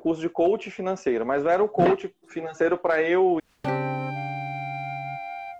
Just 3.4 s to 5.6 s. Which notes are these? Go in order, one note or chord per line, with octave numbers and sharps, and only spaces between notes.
C#3 C4 D4 G4 G5
F5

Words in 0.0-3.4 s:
curso de coach financeiro, mas não era um coach financeiro para eu